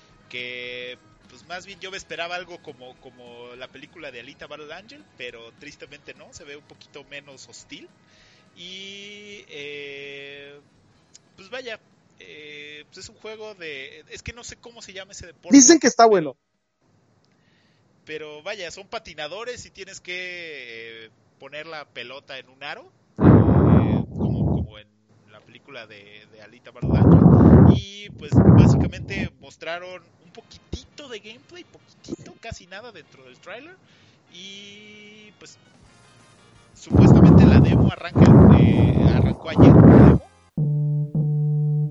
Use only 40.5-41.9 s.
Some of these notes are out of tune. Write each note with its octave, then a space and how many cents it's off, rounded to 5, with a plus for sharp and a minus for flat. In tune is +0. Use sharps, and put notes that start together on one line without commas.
D3 +10
D3 +25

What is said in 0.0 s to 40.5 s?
que pues más bien yo me esperaba algo como, como la película de Alita Battle Angel, pero tristemente no, se ve un poquito menos hostil. Y eh, pues vaya, eh, pues es un juego de... Es que no sé cómo se llama ese deporte. Dicen que está bueno. pero vaya, son patinadores y tienes que eh, poner la pelota en un aro, como, como en la película de, de Alita Battle Angel. Y pues básicamente mostraron un poquitito de gameplay, poquitito, casi nada dentro del trailer. Y pues supuestamente la demo arranca, eh, arrancó ayer demo,